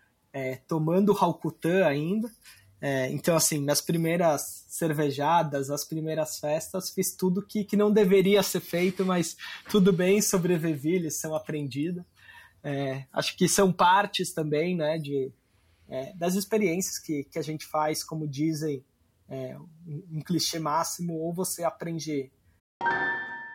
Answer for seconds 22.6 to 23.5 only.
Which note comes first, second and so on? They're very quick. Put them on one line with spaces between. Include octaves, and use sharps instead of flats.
A#5 G6 A6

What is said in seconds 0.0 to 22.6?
é, tomando Halcutan ainda. É, então assim nas primeiras cervejadas as primeiras festas fiz tudo que, que não deveria ser feito mas tudo bem sobrevivi lição aprendida é, acho que são partes também, né, de, é, das experiências que, que a gente faz, como dizem, é, um, um, clichê máximo, ou você aprende